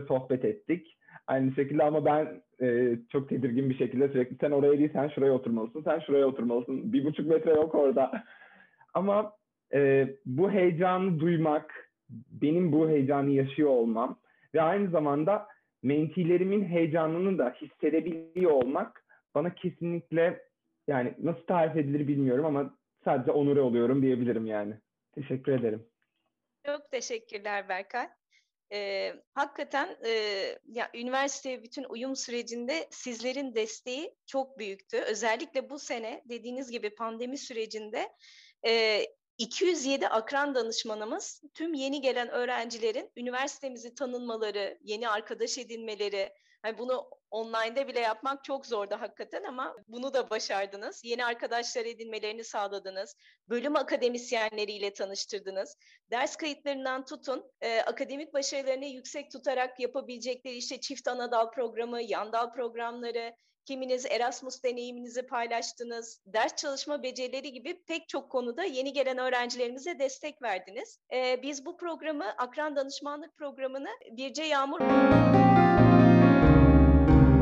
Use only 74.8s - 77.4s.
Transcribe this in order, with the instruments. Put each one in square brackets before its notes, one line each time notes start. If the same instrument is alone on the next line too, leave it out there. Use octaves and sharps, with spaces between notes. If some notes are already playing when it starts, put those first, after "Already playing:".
Already playing: [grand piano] G#3 A#3 C4
C#4
[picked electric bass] A#2 F3 C4 [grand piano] D#4
[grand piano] G4
F4
[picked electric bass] A#2 F3 C4 [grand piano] D#4
[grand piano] F4
D#4
C#4
[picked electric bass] C#2 C3 D#3
C#2 C3 D#3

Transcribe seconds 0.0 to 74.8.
sohbet ettik. Aynı şekilde ama ben e, çok tedirgin bir şekilde sürekli sen oraya değil sen şuraya oturmalısın, sen şuraya oturmalısın. Bir buçuk metre yok orada. ama e, bu heyecanı duymak, benim bu heyecanı yaşıyor olmam ve aynı zamanda mentilerimin heyecanını da hissedebiliyor olmak bana kesinlikle yani nasıl tarif edilir bilmiyorum ama sadece onure oluyorum diyebilirim yani. Teşekkür ederim. Çok teşekkürler Berkay. Ee, hakikaten e, ya üniversiteye bütün uyum sürecinde sizlerin desteği çok büyüktü. Özellikle bu sene dediğiniz gibi pandemi sürecinde e, 207 akran danışmanımız tüm yeni gelen öğrencilerin üniversitemizi tanınmaları, yeni arkadaş edinmeleri, hani bunu online'da bile yapmak çok zordu hakikaten ama bunu da başardınız. Yeni arkadaşlar edinmelerini sağladınız. Bölüm akademisyenleriyle tanıştırdınız. Ders kayıtlarından tutun, e, akademik başarılarını yüksek tutarak yapabilecekleri işte çift anadal programı, yandal programları, Kiminiz Erasmus deneyiminizi paylaştınız. Ders çalışma becerileri gibi pek çok konuda yeni gelen öğrencilerimize destek verdiniz. Ee, biz bu programı, Akran Danışmanlık Programı'nı Birce Yağmur